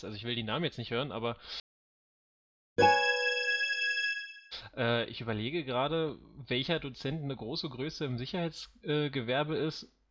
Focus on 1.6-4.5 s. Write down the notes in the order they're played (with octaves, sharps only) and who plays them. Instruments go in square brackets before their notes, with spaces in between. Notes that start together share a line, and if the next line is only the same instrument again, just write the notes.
[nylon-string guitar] B4 C#5 G#5 [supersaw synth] G#6 E7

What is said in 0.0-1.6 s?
Also ich will die Namen jetzt nicht hören, aber